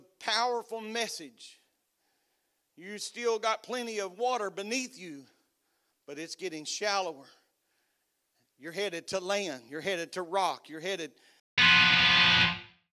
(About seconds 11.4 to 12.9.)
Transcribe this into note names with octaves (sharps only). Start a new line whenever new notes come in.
F3 B3